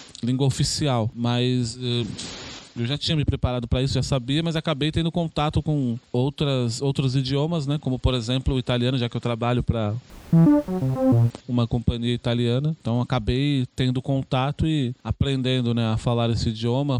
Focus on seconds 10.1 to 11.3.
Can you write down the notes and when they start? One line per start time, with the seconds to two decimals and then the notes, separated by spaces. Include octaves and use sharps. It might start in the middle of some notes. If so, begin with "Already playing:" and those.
10.33 E3
10.46 D4
10.68 F#3
10.81 C3
10.95 C4
11.12 A#2